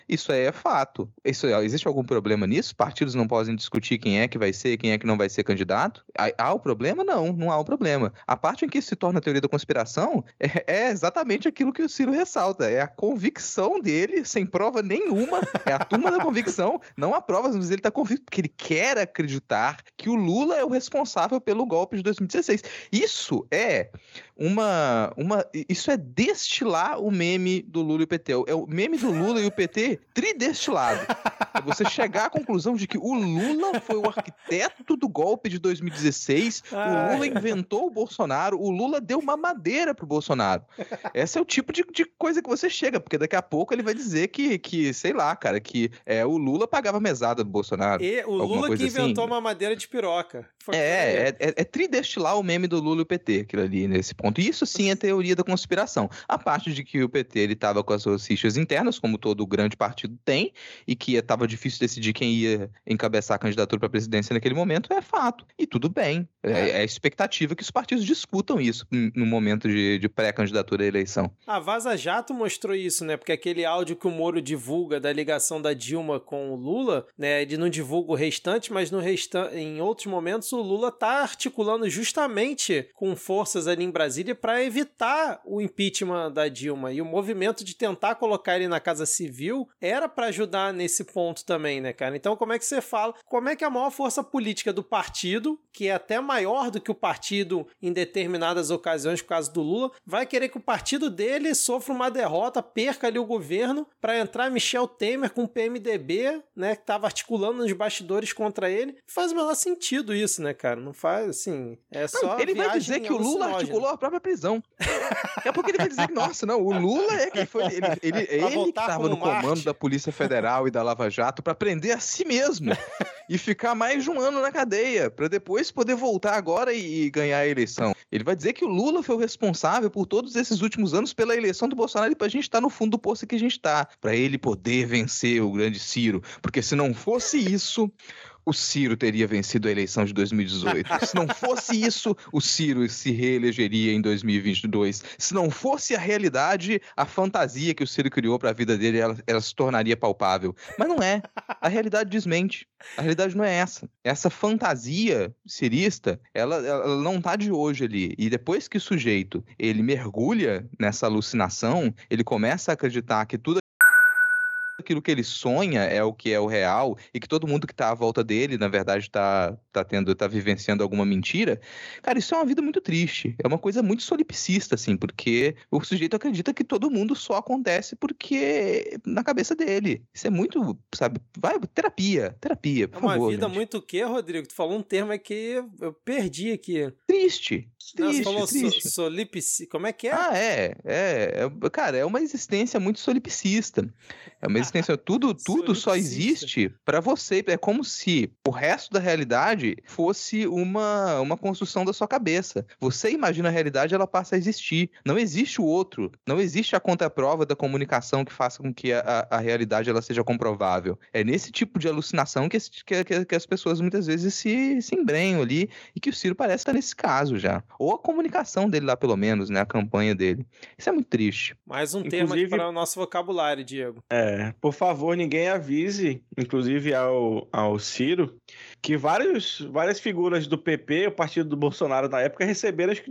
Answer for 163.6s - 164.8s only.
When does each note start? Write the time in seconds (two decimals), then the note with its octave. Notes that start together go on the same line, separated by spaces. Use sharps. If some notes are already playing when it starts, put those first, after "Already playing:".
163.81 F#6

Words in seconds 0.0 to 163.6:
Isso é fato. Isso, existe algum problema nisso? Partidos não podem discutir quem é que vai ser, quem é que não vai ser candidato? Há, há o problema? Não, não há o problema. A parte em que isso se torna teoria da conspiração é, é, exatamente aquilo que o Ciro ressalta. É a convicção dele, sem prova nenhuma. É a turma da convicção. Não há provas, mas ele está convicto porque ele quer acreditar que o Lula é o responsável pelo golpe de 2016. Isso é uma. uma isso é destilar o meme do Lula e o PT. É o meme do Lula e o PT tridestilado. É você chegar à conclusão de que o Lula foi o arquiteto do golpe de 2016, o Lula inventou o Bolsonaro, o Lula deu uma madeira pro Bolsonaro. Esse é o tipo de, de coisa que você chega, porque daqui a pouco ele vai dizer que, que sei lá, cara, que é, o Lula pagava mesada do Bolsonaro. E o Lula que inventou assim. uma madeira de piroca. É, é, é, é, tridestilar o meme do Lula e o PT, aquilo ali, nesse ponto. E isso sim é teoria da conspiração. A parte de que o PT ele tava com as suas fichas internas, como todo grande partido tem, e que estava difícil decidir quem ia encabeçar a candidatura para a presidência naquele momento, é fato. E tudo bem. É, é, é expectativa que os partidos discutam isso no momento de, de pré-candidatura à eleição. A Vaza Jato mostrou isso, né? Porque aquele áudio que o Moro divulga da ligação da Dilma com o Lula, né? Ele não divulga o restante, mas no restan em outros momentos o Lula tá articulando justamente com forças ali em Brasília para evitar o impeachment da Dilma. E o movimento de tentar colocar ele na Casa Civil era para ajudar nesse ponto também, né, cara? Então, como é que você fala? Como é que a maior força política do partido, que é até maior do que o partido em determinadas ocasiões, por causa do Lula, vai querer que o partido dele sofra uma derrota, perca ali o governo, para entrar Michel Temer com o PMDB, né, que tava articulando nos bastidores contra ele? Faz o menor sentido isso, né, cara? Não faz, assim, é só não, Ele vai dizer que o Lula articulou a própria prisão. é porque ele vai dizer que, nossa, não, o Lula é quem foi, ele, ele, ele que tava no comando da Polícia Federal e da Lava Jato para prender a si mesmo e ficar mais de um ano na cadeia, para depois poder voltar agora e, e, ganhar a eleição. Ele vai dizer que o Lula foi o responsável por todos esses últimos anos pela eleição do Bolsonaro e pra gente estar tá no fundo do poço que a gente tá, para ele poder vencer o grande Ciro, porque se não fosse isso, o Ciro teria vencido a eleição de 2018. Se não fosse isso, o Ciro se reelegeria em 2022. Se não fosse a realidade, a fantasia que o Ciro criou para a vida dele, ela, ela, se tornaria palpável. Mas não é. A realidade desmente. A não é essa. Essa fantasia cirista, ela, ela não tá de hoje ali. E depois que o sujeito ele mergulha nessa alucinação, ele começa a acreditar que tudo